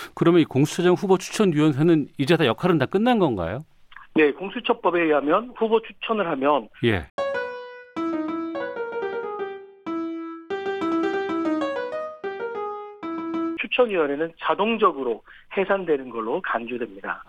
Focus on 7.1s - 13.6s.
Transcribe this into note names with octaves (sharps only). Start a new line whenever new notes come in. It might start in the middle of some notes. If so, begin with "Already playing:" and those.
C#5
B4
E4
D#4
E4
C#5
B4
A#4
A#4
G4
A#4
G#4
G4
E4
G4
G4
E4
E4
G4
G4
E4
D#4
C#5
B4
D#5
G4
A#4
G#4
E4
E4
E4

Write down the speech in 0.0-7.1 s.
그러면 이 공수처장 후보 추천위원회는 이제 다 역할은 다 끝난 건가요? 네, 공수처법에 의하면 후보 추천을 하면 예.